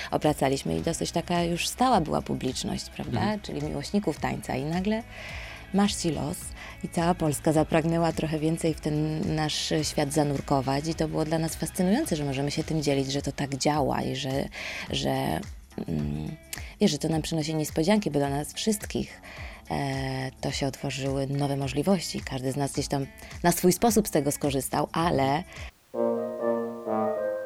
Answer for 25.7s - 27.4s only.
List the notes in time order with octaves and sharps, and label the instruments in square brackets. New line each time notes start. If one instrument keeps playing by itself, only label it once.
[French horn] A#2 [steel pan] C5
[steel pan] D#5
[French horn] A#2 [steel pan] D5
[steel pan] D#5
[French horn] A2 [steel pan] D#5
[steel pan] D#5
C5